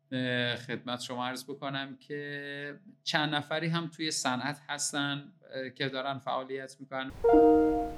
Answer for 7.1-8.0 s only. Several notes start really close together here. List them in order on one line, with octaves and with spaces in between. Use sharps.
A#4 F5 D#4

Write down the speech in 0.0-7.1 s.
خدمت شما عرض بکنم که چند نفری هم توی صنعت هستن که دارن فعالیت می‌کنن.